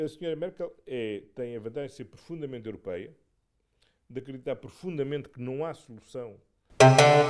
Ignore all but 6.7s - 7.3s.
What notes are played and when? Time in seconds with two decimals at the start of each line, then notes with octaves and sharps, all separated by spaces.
6.80 C3
6.98 D3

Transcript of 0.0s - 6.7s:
a senhora Merkel é, tem a vantagem de ser profundamente europeia, de acreditar profundamente que não há solução